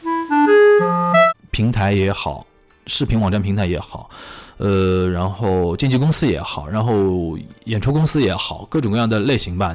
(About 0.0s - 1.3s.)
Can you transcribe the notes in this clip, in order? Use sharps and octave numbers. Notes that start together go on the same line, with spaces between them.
E4
D4
G#4
F3
E5